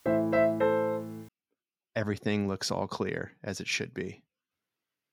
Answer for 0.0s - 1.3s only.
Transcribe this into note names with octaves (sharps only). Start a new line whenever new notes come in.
A2 E3 C5 E5
C5 E5
A4 C5